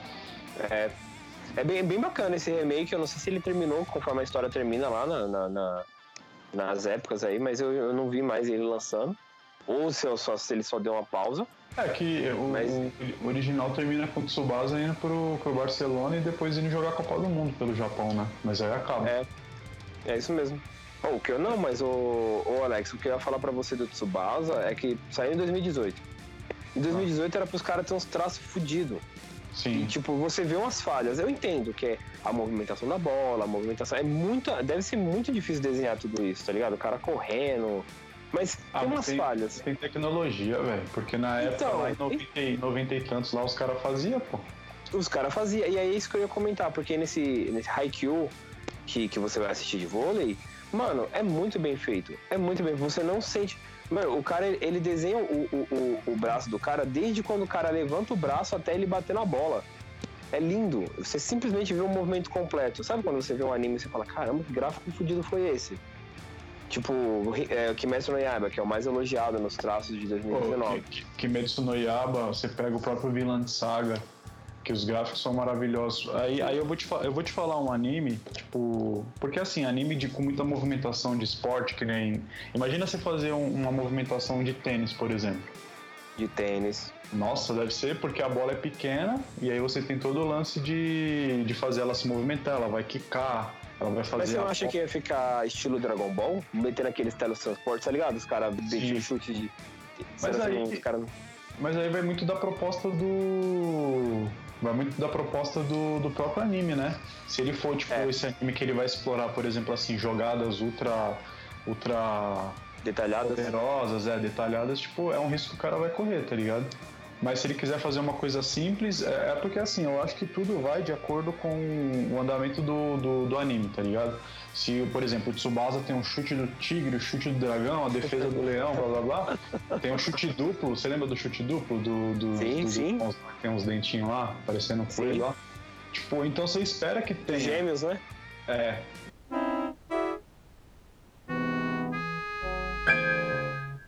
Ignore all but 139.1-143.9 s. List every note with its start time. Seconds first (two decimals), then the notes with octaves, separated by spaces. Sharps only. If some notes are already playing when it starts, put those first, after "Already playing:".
139.31 C4 C#4 D#4 E4
139.91 E4 F#4 G#4 D5 E5
141.29 G#2 C3 E3 B3 F#4
141.93 G#4
142.42 G#1 F#3
142.87 D2 E3 C5 G6 G#6 D7
143.33 C#3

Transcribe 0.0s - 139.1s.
É, é bem, bem bacana esse remake. Eu não sei se ele terminou conforme a história termina lá na, na- na- nas épocas aí, mas eu, eu não vi mais ele lançando. Ou se, só, se ele só deu uma pausa. É que o, Mas- o original termina com o Tsubasa indo pro, pro Barcelona e depois indo jogar a Copa do Mundo pelo Japão, né? Mas aí acaba. É, é isso mesmo. Oh, o que eu não, mas o, o Alex, o que eu ia falar pra você do Tsubasa é que saiu em 2018. Em 2018 era pros caras ter uns traços fudidos. E, Sim. tipo, você vê umas falhas. Eu entendo que é a movimentação da bola, a movimentação. É muita. Deve ser muito difícil desenhar tudo isso, tá ligado? O cara correndo. Mas Ah, tem mas umas tem- falhas. Tem tecnologia, velho. Porque na época, Então, lá em 90, e- 90 e tantos, lá os caras faziam, pô. Os caras faziam. E aí é isso que eu ia comentar, porque nesse, nesse Haikyuu que, que você vai assistir de vôlei, mano, é muito bem feito. É muito bem. Você não sente. Mano, o cara, ele desenha o, o, o, o braço do cara desde quando o cara levanta o braço até ele bater na bola. É lindo. Você simplesmente vê o movimento completo. Sabe quando você vê um anime e você fala, caramba, que gráfico fudido foi esse? Tipo, é, o Kimetsu no Yaiba, que é o mais elogiado nos traços de Pô, 2019. que, que, Kimetsu no Yaba, você pega o próprio Vinland Saga, que os gráficos são maravilhosos. Aí, aí eu, vou te, eu vou te falar um anime, tipo. Porque assim, anime de, com muita movimentação de esporte, que nem. Imagina você fazer um- uma movimentação de tênis, por exemplo. De tênis. Nossa, deve ser porque a bola é pequena e aí você tem todo o lance de, de fazer ela se movimentar, ela vai quicar, ela vai fazer. Mas você não acha que ia ficar estilo Dragon Ball? Metendo aqueles teletransportes, tá ligado? Os caras metiam chute de. Mas Será aí- os caras- Mas aí vai muito da proposta do. Vai muito da proposta do, do próprio anime, né? Se ele for, tipo, É. esse anime que ele vai explorar, por exemplo, assim, jogadas ultra. ultra. Detalhadas. poderosas, é, detalhadas, tipo, é um risco que o cara vai correr, tá ligado? Mas se ele quiser fazer uma coisa simples, é, é porque assim, eu acho que tudo vai de acordo com o andamento do, do, do anime, tá ligado? Se, por exemplo, o Tsubasa tem um chute do tigre, o chute do dragão, a defesa do leão, blá blá blá. Tem um chute duplo, você lembra do chute duplo? Do, do, Sim, do, sim. do- tem uns dentinhos lá, parecendo um coelho lá. Tipo, então você espera que tenha. Gêmeos, né? É,